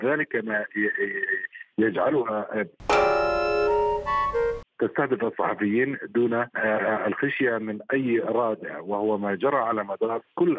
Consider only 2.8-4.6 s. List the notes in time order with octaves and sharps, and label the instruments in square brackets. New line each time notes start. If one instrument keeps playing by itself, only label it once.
[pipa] F#3 G3 [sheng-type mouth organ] F4 E6 [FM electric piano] G#4
[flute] A#5
[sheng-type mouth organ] A5 B5 [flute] C#6
[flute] A#4 [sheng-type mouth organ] C5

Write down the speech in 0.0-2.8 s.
ذلك ما يجعلها